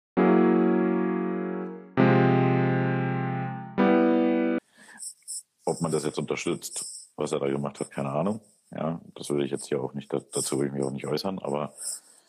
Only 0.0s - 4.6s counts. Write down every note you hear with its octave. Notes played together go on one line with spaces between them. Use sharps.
F#3 A#3 C#4 E4 G#4
C3 F3 G#3
G3 B3 E4 G4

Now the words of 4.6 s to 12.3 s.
Ob man das jetzt unterstützt, was er da gemacht hat, keine Ahnung. Ja, das würde ich jetzt hier auch nicht, dazu will ich mich auch nicht äußern, aber